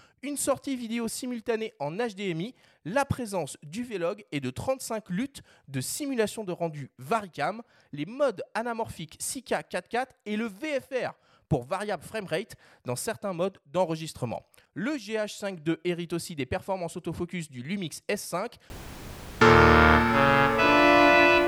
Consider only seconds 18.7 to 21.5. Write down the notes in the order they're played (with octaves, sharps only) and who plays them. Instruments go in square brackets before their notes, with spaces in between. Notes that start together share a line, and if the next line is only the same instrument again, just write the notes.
[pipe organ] D#2 [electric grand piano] A#2 A4 F6
[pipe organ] C#3
[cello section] D4 F4 [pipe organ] B4 E5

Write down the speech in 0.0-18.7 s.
une sortie vidéo simultanée en HDMI, la présence du Vlog et de 35 luttes de simulation de rendu Varicam, les modes anamorphiques 6K 4K et le VFR pour variable framerate dans certains modes d'enregistrement. Le GH5 II hérite aussi des performances autofocus du Lumix S5,